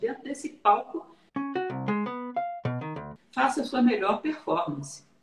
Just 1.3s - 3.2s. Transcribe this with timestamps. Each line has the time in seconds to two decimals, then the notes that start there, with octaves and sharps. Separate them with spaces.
1.36 C#4
1.55 F#4
1.70 C2
1.88 G#3
2.06 B3
2.36 F5
2.65 B2
2.81 D#3
2.96 D2